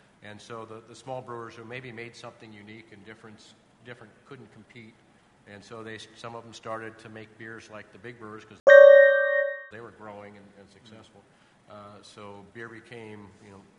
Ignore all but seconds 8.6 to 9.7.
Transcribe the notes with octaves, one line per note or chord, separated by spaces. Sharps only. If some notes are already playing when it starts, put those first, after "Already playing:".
C#5 D5 G6 A#6